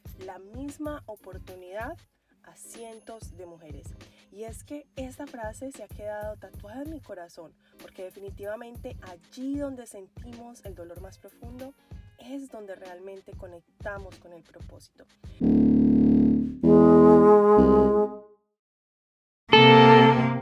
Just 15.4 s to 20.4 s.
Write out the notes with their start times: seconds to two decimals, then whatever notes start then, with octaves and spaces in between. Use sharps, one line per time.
15.41 D1
16.63 E2 G#3
17.57 C2
19.53 C3 A#3 A4